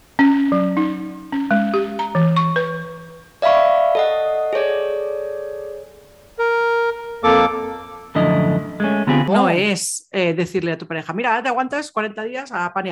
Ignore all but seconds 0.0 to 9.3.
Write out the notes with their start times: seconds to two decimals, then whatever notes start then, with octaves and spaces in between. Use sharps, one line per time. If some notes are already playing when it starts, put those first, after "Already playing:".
0.19 C#4
0.52 F#3
0.77 D#4
1.32 C#4
1.51 G#3
1.74 G4
1.99 A#5
2.15 E3
2.37 C#6
2.56 B4
3.42 D5 E5 F5 B5 C#6
3.95 A4 D#5 F#5
4.53 G#4 A4 C#5 D5
6.39 A#4
7.24 F2 A#3 A4 D6
8.15 F#2 A2 D3 F3 E4 D#5
8.80 G#3 A3 C#4
9.07 D3 B3 C4 F4 G4 G#4